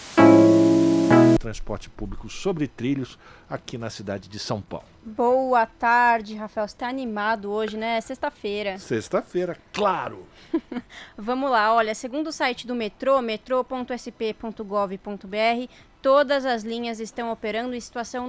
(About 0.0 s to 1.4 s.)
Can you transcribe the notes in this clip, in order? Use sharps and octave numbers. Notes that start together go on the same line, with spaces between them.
A2 F3 G#3 C#4 E4
B2 G#3 B3 E4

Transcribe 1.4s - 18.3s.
transporte público sobre trilhos aqui na cidade de São Paulo. Boa tarde, Rafael. Você está animado hoje, né? Sexta-feira. Sexta-feira, claro. Vamos lá, olha, segundo o site do metrô, metrô.sp.gov.br, todas as linhas estão operando em situação